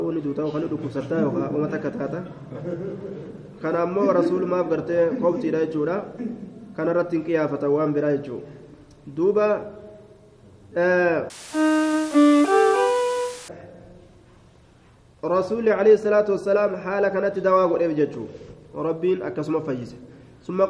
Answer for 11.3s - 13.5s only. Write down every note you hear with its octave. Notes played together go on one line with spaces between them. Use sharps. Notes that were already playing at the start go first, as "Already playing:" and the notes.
D#4
D4
G4 A4
B4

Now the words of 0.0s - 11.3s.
وني دوتا وخلي دكوسرتا يوخا وما تكتاتا كان أمو رسول ما قرتي قوتي لا يجودا kana irratti hin qiyaafatan waan biraa jechuudha duuba